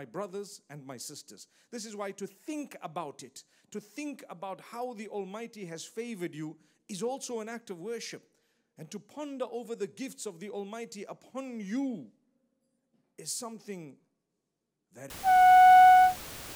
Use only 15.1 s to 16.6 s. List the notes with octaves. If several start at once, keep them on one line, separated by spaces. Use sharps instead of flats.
F#5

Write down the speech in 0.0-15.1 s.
brothers and my sisters. This is why to think about it, to think about how the Almighty has favored you, is also an act of worship. and to ponder over the gifts of the Almighty upon you is something that